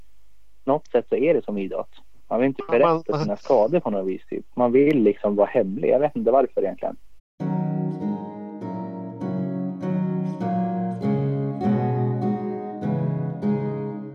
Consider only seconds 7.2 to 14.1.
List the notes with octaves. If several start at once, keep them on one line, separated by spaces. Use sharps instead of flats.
D#3 F#3 C#4 F#4 A#4
G#3 D#4 A#4
A#2 F#3 C#4 E4 A#4
C#3 F#3 C#4 E4
D#3 F#3 C#4
A#2 F#3 A#3
C#3 G#3 C#4 G#4
B2 G#3 C#4 F#4
G#3 D#4 F#4
C#3 E3 G#3 B3
C#3 G#3 D#4 G#4